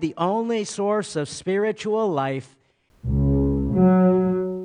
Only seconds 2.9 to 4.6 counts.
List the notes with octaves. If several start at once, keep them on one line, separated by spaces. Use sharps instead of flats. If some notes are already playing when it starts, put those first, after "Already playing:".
C#2
F#3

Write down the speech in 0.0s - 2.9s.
the only source of spiritual life,